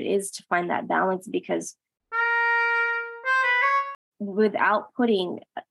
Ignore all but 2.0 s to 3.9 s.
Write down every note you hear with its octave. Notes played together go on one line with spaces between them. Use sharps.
A#4
C5
B4
C#5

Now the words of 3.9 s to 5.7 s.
without putting